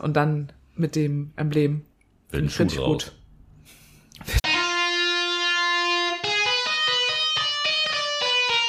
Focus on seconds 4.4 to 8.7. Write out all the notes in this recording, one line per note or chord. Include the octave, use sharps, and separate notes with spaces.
D#4
F4
G#4
B4
D#5
B4
D#5
D5
D#5
D#5
D5
B4
A#4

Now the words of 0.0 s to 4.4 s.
Und dann mit dem Emblem. Finde Schuh gut. Ein